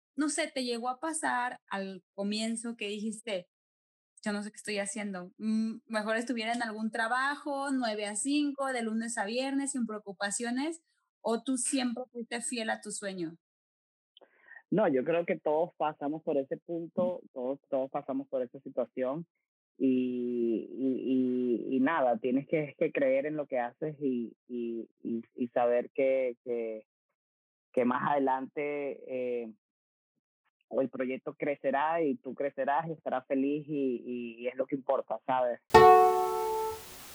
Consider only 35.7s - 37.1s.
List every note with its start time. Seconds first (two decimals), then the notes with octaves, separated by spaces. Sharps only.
35.74 F#4 A4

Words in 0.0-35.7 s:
no sé, te llegó a pasar al comienzo que dijiste, yo no sé qué estoy haciendo, mm, mejor estuviera en algún trabajo, 9 a 5, de lunes a viernes, sin preocupaciones, o tú siempre fuiste fiel a tu sueño? No, yo creo que todos pasamos por ese punto, todos, todos pasamos por esa situación y, y, y, nada, tienes que, que, creer en lo que haces y, y saber que, que, que, más adelante eh, el proyecto crecerá y tú crecerás y estarás feliz y, es lo que importa, ¿sabes?